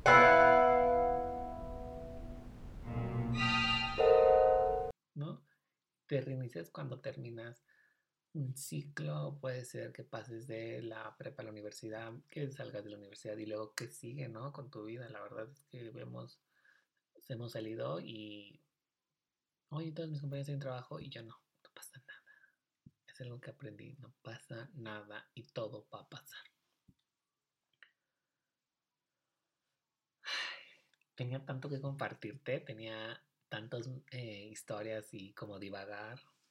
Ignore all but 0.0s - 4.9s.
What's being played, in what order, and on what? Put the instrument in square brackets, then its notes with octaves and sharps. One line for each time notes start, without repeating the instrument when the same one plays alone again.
[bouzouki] B3 E4 F5 F#5
[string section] B1 A#2
G5 A5 D#6 F6 B6
[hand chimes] A4 A#4 C5 D#5 F#5